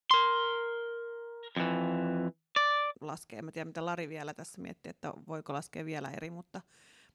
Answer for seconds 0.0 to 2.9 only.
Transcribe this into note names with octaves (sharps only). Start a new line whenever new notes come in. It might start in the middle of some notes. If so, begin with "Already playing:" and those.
A#4 C6
F2 E3
D5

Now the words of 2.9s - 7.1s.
laskee. Mä tiedän, mitä Lari vielä tässä miettii, että voiko laskea vielä eri, mutta